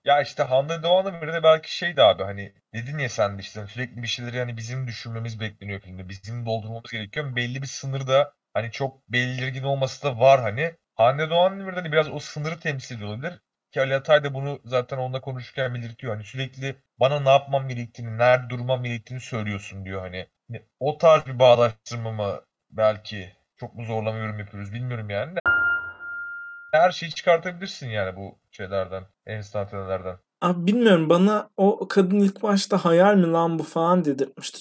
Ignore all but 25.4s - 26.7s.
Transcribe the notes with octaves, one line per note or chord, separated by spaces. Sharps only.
F6